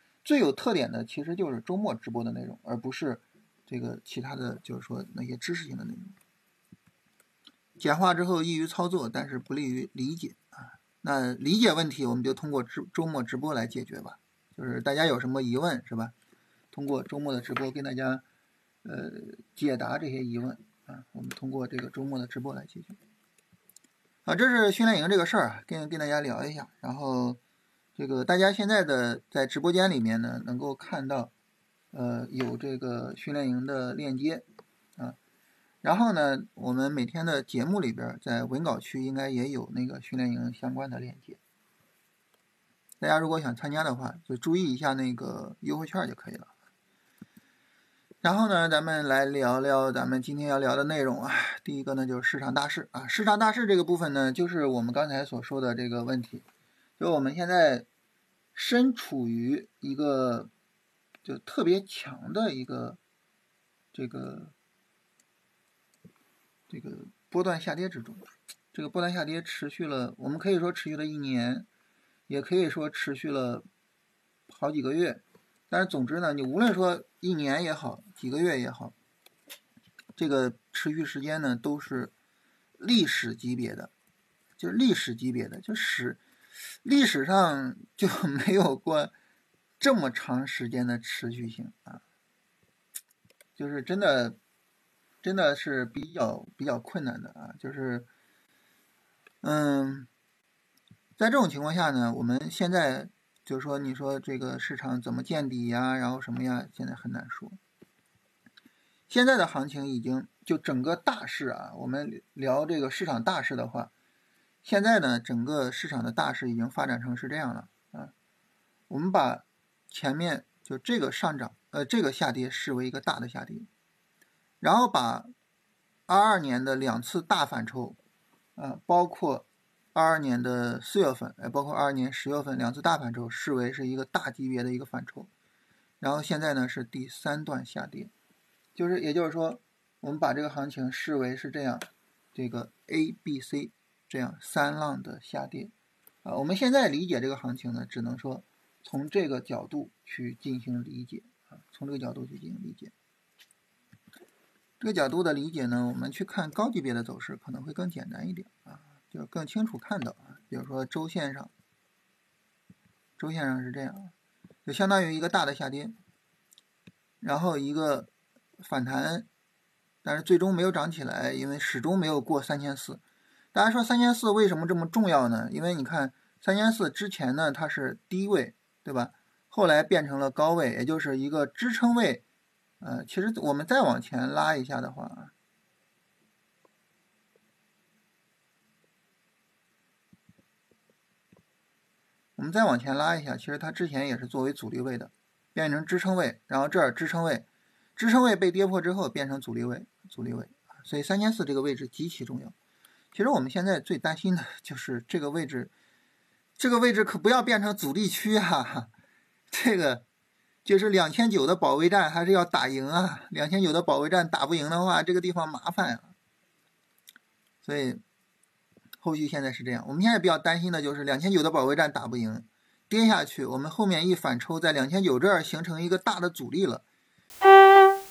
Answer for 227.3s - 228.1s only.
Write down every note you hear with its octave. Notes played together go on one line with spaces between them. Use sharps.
G4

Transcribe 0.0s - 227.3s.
最有特点的其实就是周末直播的内容，而不是这个其他的就是说那些知识性的内容。简化之后易于操作，但是不利于理解啊。那理解问题，我们就通过直周末直播来解决吧。就是大家有什么疑问是吧？通过周末的直播跟大家呃解答这些疑问啊。我们通过这个周末的直播来解决。啊，这是训练营这个事儿，跟跟大家聊一下。然后这个大家现在的在直播间里面呢，能够看到呃有这个训练营的链接啊。然后呢，我们每天的节目里边，在文稿区应该也有那个训练营相关的链接。大家如果想参加的话，就注意一下那个优惠券就可以了。然后呢，咱们来聊聊咱们今天要聊的内容啊。第一个呢，就是市场大势啊。市场大势这个部分呢，就是我们刚才所说的这个问题，就我们现在身处于一个就特别强的一个这个。这个波段下跌之中，这个波段下跌持续了，我们可以说持续了一年，也可以说持续了好几个月。但是总之呢，你无论说一年也好，几个月也好，这个持续时间呢都是历史级别的，就是历史级别的，就史历史上 就没有过这么长时间的持续性啊，就是真的。真的是比较比较困难的啊，就是，嗯，在这种情况下呢，我们现在就是说，你说这个市场怎么见底呀，然后什么呀，现在很难说。现在的行情已经就整个大势啊，我们聊这个市场大势的话，现在呢，整个市场的大势已经发展成是这样了啊。我们把前面就这个上涨呃这个下跌视为一个大的下跌。然后把二二年的两次大反抽，啊，包括二二年的四月份，哎，包括二二年十月份两次大反抽，视为是一个大级别的一个反抽。然后现在呢是第三段下跌，就是也就是说，我们把这个行情视为是这样，这个 A、B、C 这样三浪的下跌，啊，我们现在理解这个行情呢，只能说从这个角度去进行理解，啊，从这个角度去进行理解。这个角度的理解呢，我们去看高级别的走势可能会更简单一点啊，就更清楚看到啊。比如说周线上，周线上是这样，就相当于一个大的下跌，然后一个反弹，但是最终没有涨起来，因为始终没有过三千四。大家说三千四为什么这么重要呢？因为你看三千四之前呢它是低位，对吧？后来变成了高位，也就是一个支撑位。呃，其实我们再往前拉一下的话，我们再往前拉一下，其实它之前也是作为阻力位的，变成支撑位，然后这儿支撑位，支撑位被跌破之后变成阻力位，阻力位所以三千四这个位置极其重要。其实我们现在最担心的就是这个位置，这个位置可不要变成阻力区哈，这个。就是两千九的保卫战还是要打赢啊！两千九的保卫战打不赢的话，这个地方麻烦啊。所以后续现在是这样，我们现在比较担心的就是两千九的保卫战打不赢，跌下去，我们后面一反抽，在两千九这儿形成一个大的阻力了。